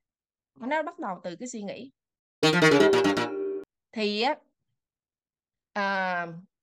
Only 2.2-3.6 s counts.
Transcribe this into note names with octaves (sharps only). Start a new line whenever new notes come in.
D#3 A#4
F3
D#3 A#4
C#3 G#4
G#2 G4
A#2
G2
A#2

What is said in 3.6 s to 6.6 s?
Thì á à,